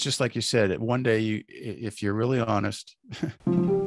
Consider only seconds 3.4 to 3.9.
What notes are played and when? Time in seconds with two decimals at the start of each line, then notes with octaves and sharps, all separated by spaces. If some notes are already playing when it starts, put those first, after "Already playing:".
3.47 F3
3.57 F3
3.68 G3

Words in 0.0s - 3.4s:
just like you said one day you if you're really honest